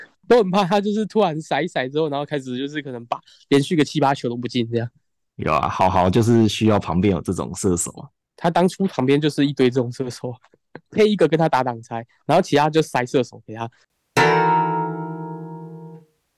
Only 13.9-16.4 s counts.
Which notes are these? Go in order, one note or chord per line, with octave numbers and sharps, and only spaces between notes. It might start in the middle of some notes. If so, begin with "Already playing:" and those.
D#3 E3 F#4 A4 A#4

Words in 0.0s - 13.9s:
都很怕他就是突然甩一甩之后，然后开始就是可能把连续个七八球都不进这样。有啊，好好就是需要旁边有这种射手啊。他当初旁边就是一堆这种射手，配一个跟他打挡拆，然后其他就塞射手给他。